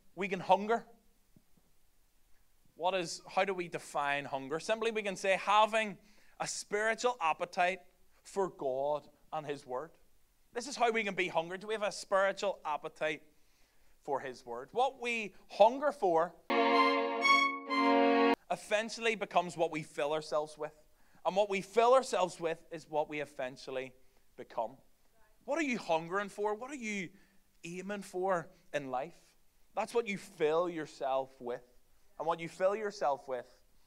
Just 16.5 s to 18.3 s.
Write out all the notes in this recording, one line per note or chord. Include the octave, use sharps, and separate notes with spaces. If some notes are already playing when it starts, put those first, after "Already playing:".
Already playing: A#3 C#4 F4
C6
C#6
A#3 C#4 F#4 C6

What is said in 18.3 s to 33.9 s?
eventually becomes what we fill ourselves with. And what we fill ourselves with is what we eventually become. What are you hungering for? What are you aiming for in life? That's what you fill yourself with. And what you fill yourself with,